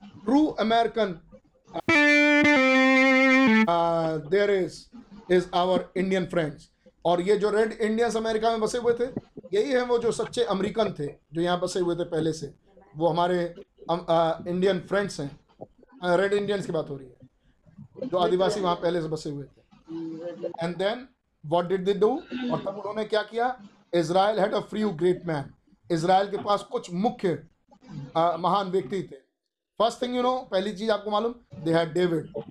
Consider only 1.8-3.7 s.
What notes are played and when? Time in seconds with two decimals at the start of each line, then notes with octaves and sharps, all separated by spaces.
1.89 E4
1.95 D4
2.44 D4
2.56 C4
3.47 A3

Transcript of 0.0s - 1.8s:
true American